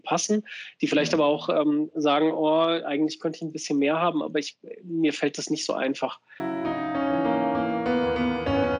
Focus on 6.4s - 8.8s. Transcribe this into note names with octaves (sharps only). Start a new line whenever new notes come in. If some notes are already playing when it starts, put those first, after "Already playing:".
Already playing: C#3 F#3 E4 F#4
C#3 D#4
C#4
E3
A#3
E3 A#3
B3
D#2
B3
F#2 C#4
B3
C#4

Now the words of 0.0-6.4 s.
passen, die vielleicht aber auch ähm, sagen, oh, eigentlich könnte ich ein bisschen mehr haben, aber ich, mir fällt das nicht so einfach,